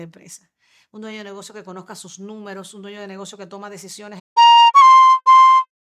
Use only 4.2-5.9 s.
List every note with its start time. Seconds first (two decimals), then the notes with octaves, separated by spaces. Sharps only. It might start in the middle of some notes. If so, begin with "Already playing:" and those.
4.37 A#5
4.75 C#6
4.82 C6
5.27 C6